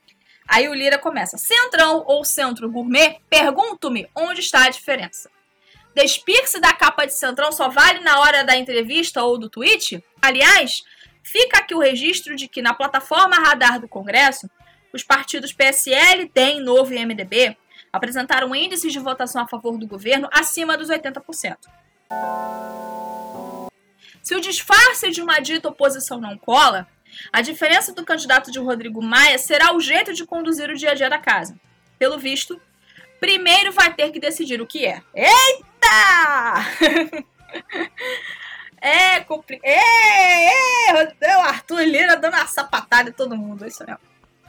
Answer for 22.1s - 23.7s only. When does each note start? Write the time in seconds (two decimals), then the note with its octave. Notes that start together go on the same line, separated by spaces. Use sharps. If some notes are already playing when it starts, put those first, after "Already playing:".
Already playing: C3 F#3 A3 E5 F#5 A5
22.23 C5
23.34 C3 F#3 B3